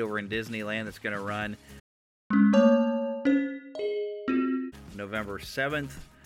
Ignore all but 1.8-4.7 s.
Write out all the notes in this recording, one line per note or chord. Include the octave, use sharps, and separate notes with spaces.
G#3 C#4
A3 A#3 C#5 A5 F7
C#4 C5
G#4 D#5
C4 F4 F#4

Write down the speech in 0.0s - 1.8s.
over in Disneyland. That's going to run